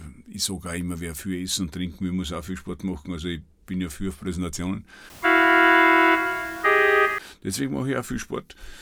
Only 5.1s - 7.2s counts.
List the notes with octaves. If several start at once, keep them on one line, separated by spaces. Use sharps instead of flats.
E4 F#4 F5
G4 G#4 D#5